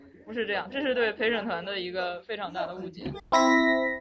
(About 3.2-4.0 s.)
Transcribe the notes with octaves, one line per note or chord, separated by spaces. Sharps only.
C4 E4 A#6 B6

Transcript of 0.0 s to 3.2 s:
不是这样，这是对陪审团的一个非常大的误解。